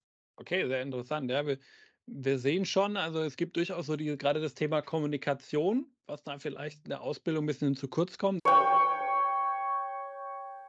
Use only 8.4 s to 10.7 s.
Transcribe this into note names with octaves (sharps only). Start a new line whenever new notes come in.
C#5 G5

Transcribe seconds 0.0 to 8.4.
Okay, sehr interessant. Ja, wir, wir sehen schon, also es gibt durchaus so die, gerade das Thema Kommunikation, was da vielleicht in der Ausbildung ein bisschen zu kurz kommt.